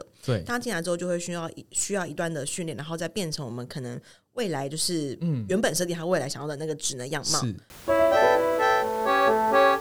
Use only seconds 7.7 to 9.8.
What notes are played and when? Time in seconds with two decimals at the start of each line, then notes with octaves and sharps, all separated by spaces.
7.88 E4 C#5
7.99 E5
8.11 A4 D5 E5 G5
8.22 B4
8.34 E4
8.58 A4 E5 G5
8.81 A3
9.05 C#4 G4 C#5
9.27 A3 A4
9.51 C#4 G4 C#5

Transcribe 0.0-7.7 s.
嗯、对，他进来之后就会需要需要一段的训练，然后再变成我们可能。未来就是嗯，原本设定他未来想要的那个职能样貌是